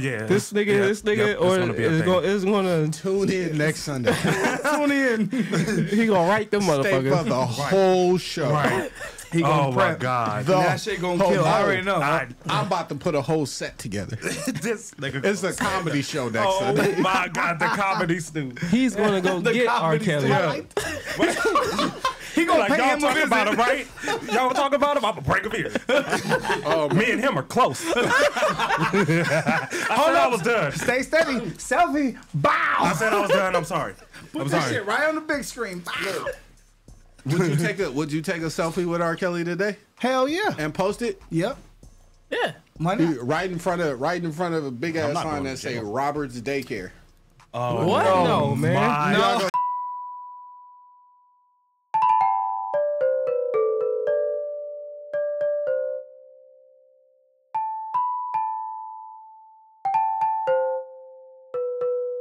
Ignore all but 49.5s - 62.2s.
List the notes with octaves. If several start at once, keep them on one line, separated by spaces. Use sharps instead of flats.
B5
A5
B5
A5
G5
D5
C5
B4
A4
B4
D5
D5
D5
C5
A5
B5
A5
G5
A5
A5
C5
B4
B4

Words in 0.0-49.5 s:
yeah. This nigga, Yeah. this nigga, Yep, it's or gonna be a is gonna, is gonna Tune in next Sunday. Tune in. he gonna write them Stay for motherfuckers. the whole show. Right. He gonna Oh my prep. god. The that shit gonna whole- kill. I already know. I, I'm about to put a whole set together. this nigga. It's a comedy show next Oh Sunday. my god, the comedy stew. He's gonna go The get R. comedy Kelly. Stew. He gonna Like pay y'all him a talking visit. about him, right? Y'all talking about him? I'm gonna break him here. Oh, Me and him are close. I said I was done. Stay steady. Selfie. Bow. I said I was done. I'm sorry. Put I'm that sorry. shit right on the big screen. Bow. would you take a Would you take a selfie with R. Kelly today Hell yeah. and post it? Yep. Yeah. Money. Right in front of right in front of a big ass sign that say. Roberts Daycare. Oh What? No, man. my Y'all gonna